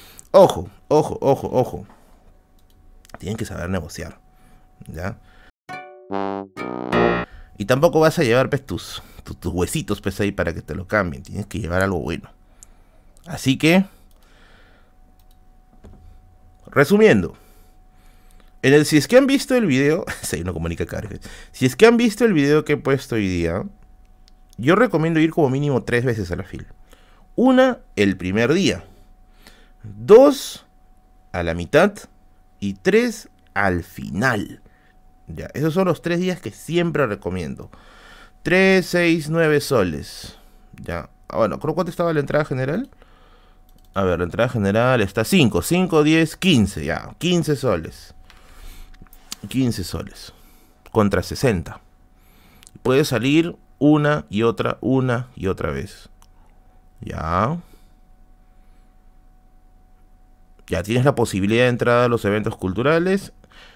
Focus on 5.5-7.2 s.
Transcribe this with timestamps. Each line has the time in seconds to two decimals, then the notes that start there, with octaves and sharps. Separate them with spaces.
5.69 F#4 D5
6.10 G2
6.57 B1 D#4 A4 A#4
6.92 A#1 A#2 G#4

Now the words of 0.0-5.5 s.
Ojo, ojo, ojo, ojo. Tienen que saber negociar. ¿Ya?